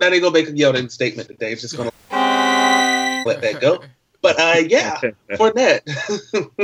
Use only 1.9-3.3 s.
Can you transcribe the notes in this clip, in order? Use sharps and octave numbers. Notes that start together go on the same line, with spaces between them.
G#3 C4 C#4 G4 D#5 F#5 B6